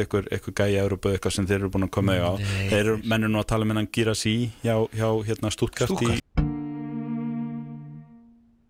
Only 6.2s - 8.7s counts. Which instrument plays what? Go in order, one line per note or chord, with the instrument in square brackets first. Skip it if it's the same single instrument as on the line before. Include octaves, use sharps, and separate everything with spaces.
[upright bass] D3 [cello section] A#3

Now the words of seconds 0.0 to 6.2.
einhver, einhver gæi í Európa eitthvað sem þeir eru búin að koma á. Þeir eru mennur nú að tala með hann Girassi hjá, hjá hérna Stuttgart, Stuttgart.